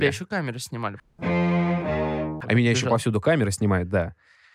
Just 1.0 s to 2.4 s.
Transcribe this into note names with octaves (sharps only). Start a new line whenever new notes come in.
F2 F3
D#2 D#3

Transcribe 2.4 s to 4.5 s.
А меня еще повсюду камеры снимают, да.